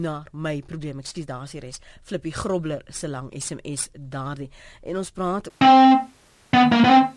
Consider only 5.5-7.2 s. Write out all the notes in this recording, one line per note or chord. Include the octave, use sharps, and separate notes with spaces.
C4
B3
A#3
B3
C4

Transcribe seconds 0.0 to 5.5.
na my probleem? Ek skuis, daar's die res. Flippie Grobler se lang SMS daardie. En ons praat